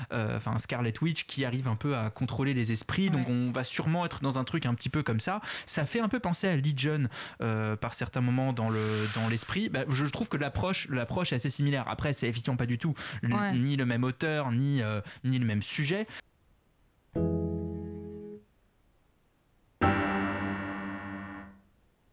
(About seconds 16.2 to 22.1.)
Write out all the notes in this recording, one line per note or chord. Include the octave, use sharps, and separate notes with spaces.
F2 E3 F3 G#3 G#4
G#1 E2 G2 G5 E6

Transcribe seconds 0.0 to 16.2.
euh, enfin Scarlet Witch qui arrive un peu à contrôler les esprits. Donc on va sûrement être dans un truc un petit peu comme ça. Ça fait un peu penser à Legion euh, par certains moments dans le dans l'esprit. Bah, je trouve que l'approche l'approche est assez similaire. Après c'est effectivement pas du tout l- Ouais. ni le même auteur ni euh, ni le même sujet.